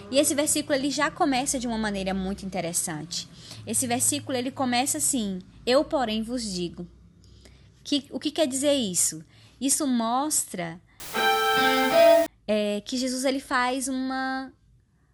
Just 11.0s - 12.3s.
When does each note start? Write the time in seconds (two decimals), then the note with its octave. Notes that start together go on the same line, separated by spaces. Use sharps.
11.14 A4 G5
11.58 C4
11.92 D#4 E5